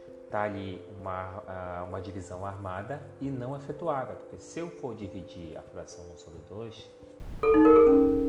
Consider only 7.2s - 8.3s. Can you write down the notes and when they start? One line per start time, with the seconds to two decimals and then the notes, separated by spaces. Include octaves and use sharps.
7.43 A4
7.54 D#4
7.65 A#4
7.76 G#4
7.87 C#4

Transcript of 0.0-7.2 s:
está ali uma, ah, uma divisão armada e não efetuada, porque se eu for dividir a fração 1 sobre 2,